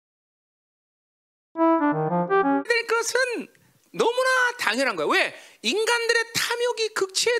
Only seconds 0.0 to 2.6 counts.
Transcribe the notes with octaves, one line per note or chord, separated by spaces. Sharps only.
E4
D4
D#3
F3
G4
C#4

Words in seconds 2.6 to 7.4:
될 것은 너무나 당연한 거야. 왜? 인간들의 탐욕이 극치에